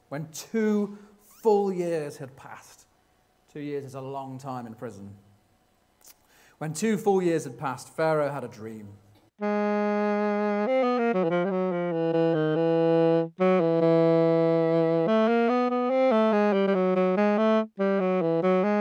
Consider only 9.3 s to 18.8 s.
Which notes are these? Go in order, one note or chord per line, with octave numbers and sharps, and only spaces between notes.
G#3
C4
B3
A#3
F#3
E3
F3
G3
F#3
F3
E3
E3
D#3
E3
F#3
E3
E3
A3
A#3
B3
B3
C4
A3
G#3
G3
G3
F#3
F#3
G#3
A3
G3
F#3
E3
F#3
G#3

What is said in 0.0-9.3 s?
When two full years had passed, two years is a long time in prison. When two full years had passed, Pharaoh had a dream.